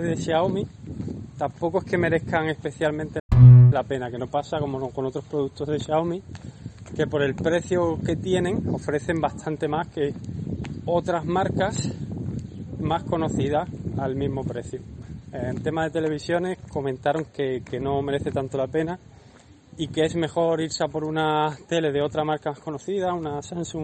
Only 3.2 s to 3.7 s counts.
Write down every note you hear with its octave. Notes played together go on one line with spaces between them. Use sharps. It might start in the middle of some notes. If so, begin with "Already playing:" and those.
B2